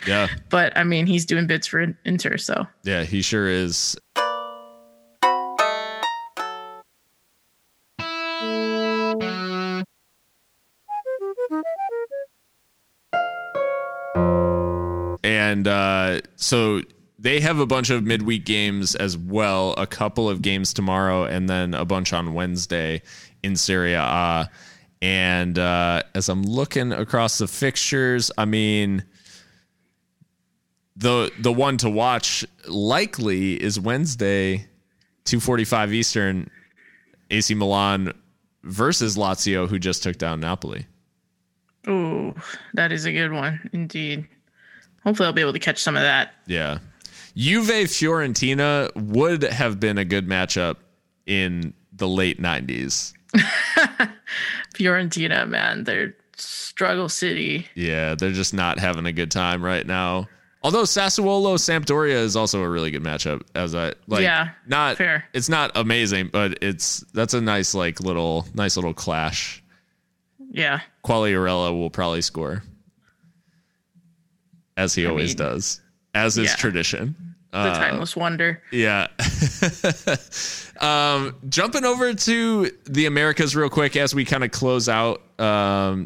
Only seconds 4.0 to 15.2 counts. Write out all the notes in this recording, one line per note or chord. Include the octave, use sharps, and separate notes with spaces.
A#3 B4 D5
C4 F#4 B5
G3 A3 A4 D#5
A#5
F#3 A4
E4
A3
F#3
G#5
C5
G4
B4
D#4
E5
G5
A#4
C#5
F5
C#5
F2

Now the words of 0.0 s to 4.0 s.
Yeah. But I mean, he's doing bits for Inter, so Yeah, he sure is.